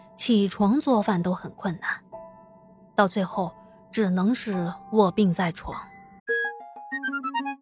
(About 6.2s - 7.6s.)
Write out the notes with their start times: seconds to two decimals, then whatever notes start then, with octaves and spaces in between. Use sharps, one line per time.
6.28 A#4 G#6
6.44 G#5
6.60 F5
6.76 G#5
6.92 C#4 A#6
7.03 G6
7.07 C#4
7.12 F6
7.23 C#4 E6
7.34 A#5
7.39 C#4
7.45 G#5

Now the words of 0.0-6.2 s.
起床做饭都很困难，到最后只能是卧病在床，